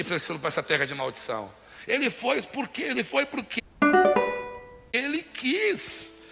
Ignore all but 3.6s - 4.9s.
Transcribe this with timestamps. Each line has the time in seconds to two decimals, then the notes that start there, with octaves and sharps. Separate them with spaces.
3.82 D4
3.93 F#4
4.05 D5
4.16 B4